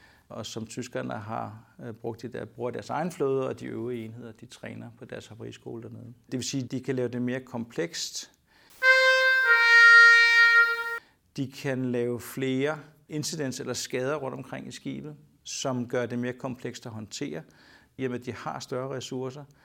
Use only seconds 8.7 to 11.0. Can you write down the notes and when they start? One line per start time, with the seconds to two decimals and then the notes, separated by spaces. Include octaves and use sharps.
8.83 C5
9.45 A#4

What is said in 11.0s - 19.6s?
De kan lave flere incidents eller skader rundt omkring i skibet, som gør det mere komplekst at håndtere. I og med, at de har større ressourcer,